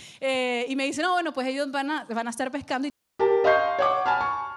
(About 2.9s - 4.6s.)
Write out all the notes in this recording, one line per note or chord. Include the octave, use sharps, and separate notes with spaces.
G4 A#4 A5
D#5 F5 C6 C#6 G6 C7
C#5 F#5 D6
G#5 A5 B5 F6
C#6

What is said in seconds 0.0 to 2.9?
Eh, y me dice, no, bueno, pues ellos van a, van a estar pescando y